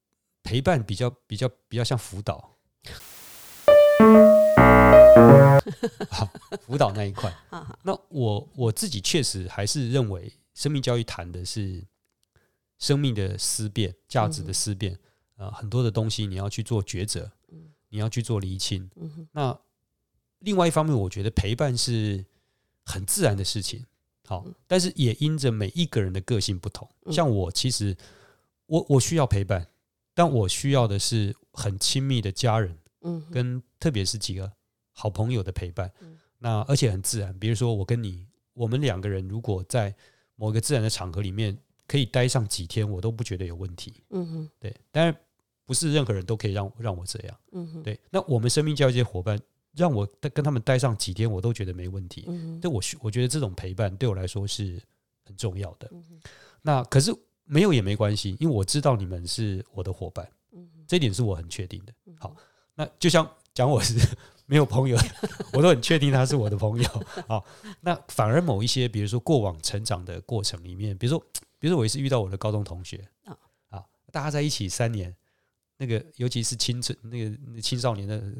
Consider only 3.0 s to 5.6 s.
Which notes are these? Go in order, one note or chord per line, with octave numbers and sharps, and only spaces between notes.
D5
A3
D#5
B1
D#5
A#2
C#3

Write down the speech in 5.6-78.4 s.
好辅导那一块。啊那我我自己确实还是认为，生命教育谈的是生命的思辨、价值的思辨，呃，很多的东西你要去做抉择，你要去做厘清。那另外一方面，我觉得陪伴是很自然的事情，好，但是也因着每一个人的个性不同。像我，其实我我需要陪伴，但我需要的是很亲密的家人，嗯跟特别是几个好朋友的陪伴。那而且很自然，比如说我跟你，我们两个人如果在某一个自然的场合里面可以待上几天，我都不觉得有问题。嗯哼对，当然不是任何人都可以让让我这样。嗯哼对，那我们生命教育这些伙伴，让我跟他们待上几天，我都觉得没问题。嗯哼对我需我觉得这种陪伴对我来说是很重要嗯的。那可是没有也没关系，因为我知道你们是我的伙伴，嗯这点是我很确定的。好，那就像讲我是没有朋友，我都很确定他是我的朋友。好，那反而某一些，比如说过往成长的过程里面，比如说，比如说我也是遇到我的高中同学啊啊，大家在一起三年，那个，尤其是青春那个那青少年的